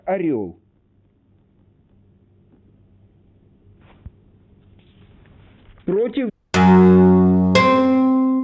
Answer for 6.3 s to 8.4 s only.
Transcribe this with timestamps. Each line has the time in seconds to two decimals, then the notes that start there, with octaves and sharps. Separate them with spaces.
6.54 F#2
7.55 C4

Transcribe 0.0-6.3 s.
орел. Против